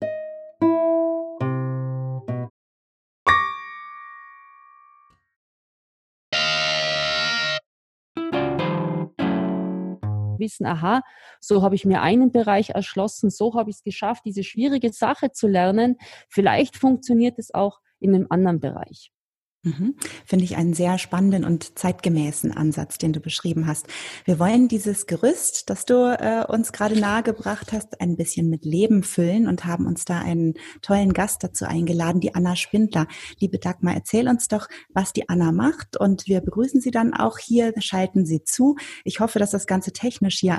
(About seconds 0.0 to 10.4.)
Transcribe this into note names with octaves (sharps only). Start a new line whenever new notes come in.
D#5
E4
C3
B2
C#6 D6 A#6
D#5 F5
E4
C#2 C#4 F4 F#4 D5
D#3 F3 G3 D#4 B4 C5
F#3 A3 C#4 E4
G#2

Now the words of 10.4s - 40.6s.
wissen, aha, so habe ich mir einen Bereich erschlossen, so habe ich es geschafft, diese schwierige Sache zu lernen. Vielleicht funktioniert es auch in einem anderen Bereich. Mhm. Finde ich einen sehr spannenden und zeitgemäßen Ansatz, den du beschrieben hast. Wir wollen dieses Gerüst, das du äh, uns gerade nahegebracht hast, ein bisschen mit Leben füllen und haben uns da einen tollen Gast dazu eingeladen, die Anna Spindler. Liebe Dagmar, erzähl uns doch, was die Anna macht und wir begrüßen sie dann auch hier, schalten sie zu. Ich hoffe, dass das Ganze technisch hier